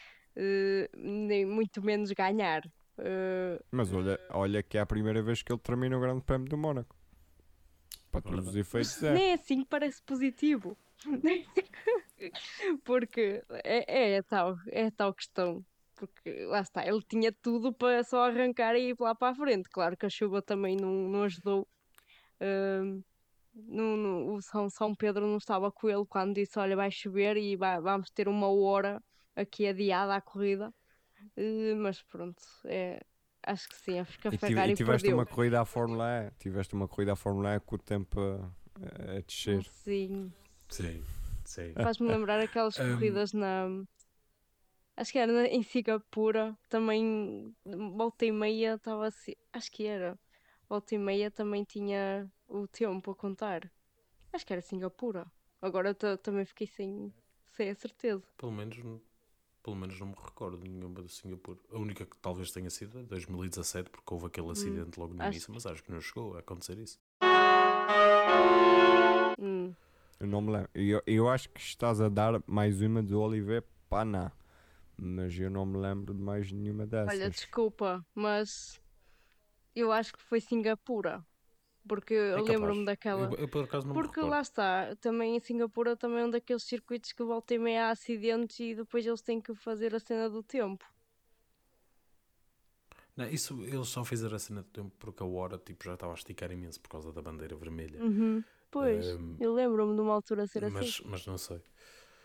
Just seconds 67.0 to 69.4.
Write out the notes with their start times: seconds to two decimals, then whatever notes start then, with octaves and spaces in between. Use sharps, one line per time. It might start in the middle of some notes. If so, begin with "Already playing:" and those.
67.22 F#3 G#3 F#4
67.89 G#3 D#5
68.27 A3 C#4 F4 F#4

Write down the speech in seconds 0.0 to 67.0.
eh, nem muito menos ganhar. Eh, Mas olha, olha que é a primeira vez que ele termina o Grande Prémio do Mónaco. Para todos os efeitos é. nem assim parece positivo. Porque é, é, a tal, é a tal questão. Porque lá está, ele tinha tudo para só arrancar e ir lá para a frente. Claro que a chuva também não, não ajudou. Ahm, não- não- o São, São Pedro não estava com ele quando disse: Olha, vai chover e vai- vamos ter uma hora aqui adiada à corrida. Eh, mas pronto, é, acho que sim, acho que a E, tive- Ferrari e tiveste perdeu. uma corrida à Fórmula E. Tiveste uma corrida à Fórmula E com o tempo a, a descer. Sim, Sim, sim. Faz-me lembrar aquelas Um, corridas na. Acho que era em Singapura, também volta e meia estava assim. Acho que era. Volta e meia também tinha o tempo a contar. Acho que era Singapura. Agora ta- também fiquei sem, sem a certeza. Pelo menos Pelo menos não me recordo de nenhuma do Singapura. A única que talvez tenha sido é 2017, porque houve aquele acidente logo no início, mas acho que não chegou a acontecer isso.